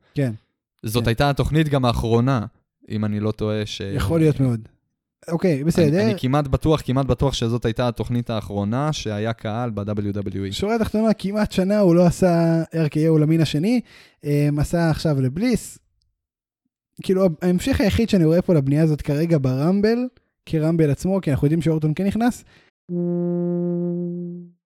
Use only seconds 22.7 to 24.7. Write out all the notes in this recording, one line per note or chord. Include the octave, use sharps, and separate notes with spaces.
F3